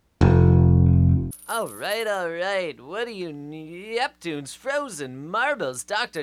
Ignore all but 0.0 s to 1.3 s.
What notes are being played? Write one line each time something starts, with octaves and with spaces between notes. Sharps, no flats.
F1